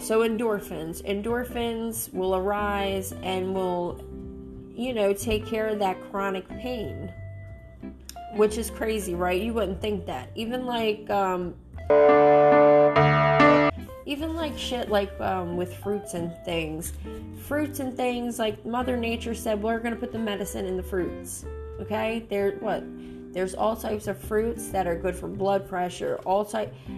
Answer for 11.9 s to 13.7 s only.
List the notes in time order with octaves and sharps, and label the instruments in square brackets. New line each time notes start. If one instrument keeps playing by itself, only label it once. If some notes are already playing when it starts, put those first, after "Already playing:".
Already playing: [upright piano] D2 [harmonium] D3
[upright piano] D4
D4
D2
[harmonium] B2 [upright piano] D4